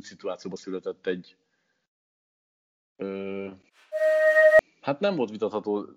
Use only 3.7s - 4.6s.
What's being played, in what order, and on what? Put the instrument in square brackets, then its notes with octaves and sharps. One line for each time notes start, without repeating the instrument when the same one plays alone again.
[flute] D#5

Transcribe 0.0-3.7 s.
szituációba született egy ö,